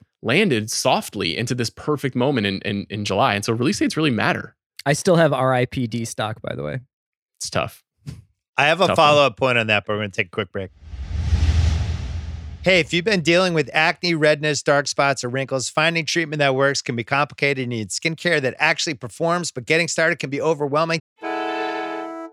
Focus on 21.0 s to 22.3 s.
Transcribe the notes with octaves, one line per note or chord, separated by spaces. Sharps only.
G#3 E4 A4 F#5